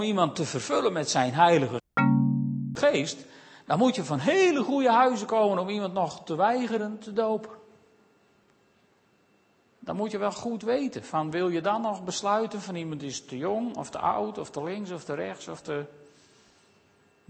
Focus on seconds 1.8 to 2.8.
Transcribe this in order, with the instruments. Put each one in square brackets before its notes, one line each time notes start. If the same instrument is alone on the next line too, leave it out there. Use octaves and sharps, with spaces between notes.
[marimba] C#3 G3 A#3 C#4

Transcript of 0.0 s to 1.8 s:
iemand te vervullen met zijn heilige